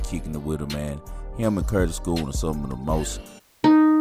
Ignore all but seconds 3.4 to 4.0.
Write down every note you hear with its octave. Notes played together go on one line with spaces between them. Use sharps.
D#4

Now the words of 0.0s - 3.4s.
kicking it with him, man. Him and Curtis School are some of the most